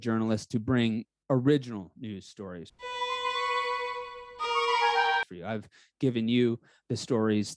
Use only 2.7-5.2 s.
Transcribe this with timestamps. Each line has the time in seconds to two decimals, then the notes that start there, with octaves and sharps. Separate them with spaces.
2.82 B4
2.95 B5
3.09 C6
3.22 C6
3.34 C#6
4.40 A#4 D#6
4.54 C#6
4.67 B5
4.81 G#5
4.94 G5